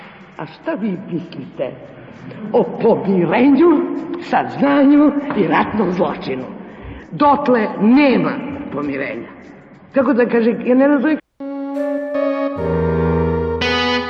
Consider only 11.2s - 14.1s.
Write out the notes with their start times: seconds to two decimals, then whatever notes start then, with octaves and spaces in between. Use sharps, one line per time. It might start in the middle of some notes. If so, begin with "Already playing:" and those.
11.40 C#4
11.75 D5
12.14 C#4 C#5 D#5
12.58 E2 G4 A#4
13.62 B3 G#4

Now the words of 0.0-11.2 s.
a šta vi mislite o pomirenju, saznanju i ratnom zločinu. Dotle nema pomirenja. Kako da kaže, ja ne razumijem